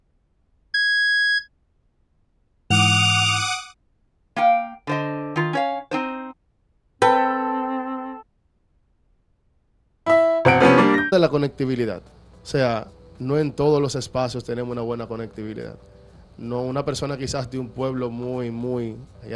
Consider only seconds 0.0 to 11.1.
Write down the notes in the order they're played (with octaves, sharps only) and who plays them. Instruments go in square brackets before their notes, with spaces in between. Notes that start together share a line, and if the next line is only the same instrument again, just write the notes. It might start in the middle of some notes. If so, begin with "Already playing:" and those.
[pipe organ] G#6
[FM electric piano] G#2 E3 [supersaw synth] F#5 D6 D#6 [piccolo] F7
[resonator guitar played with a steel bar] A#3 F5 G5
D3 C5 D#5
D#3 F4
C#4 C#5 F5
C4 D#4 C5
[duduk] C4 [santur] A4 [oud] B4 [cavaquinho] G5
[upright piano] E4 E5
E1 C4 F#5 D7
C3 F3 B3 C#4
G3 A#3 D4
G6 A#6